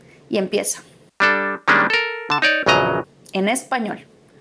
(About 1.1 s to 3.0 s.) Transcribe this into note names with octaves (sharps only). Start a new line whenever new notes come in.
G3 D4 A4
D#3 G3 G#3 A#3 C#4 D4
A4 A#4
D3 A5
D#4 C#5 D5
A#1 E2 C#3 F#3 D#5 A#5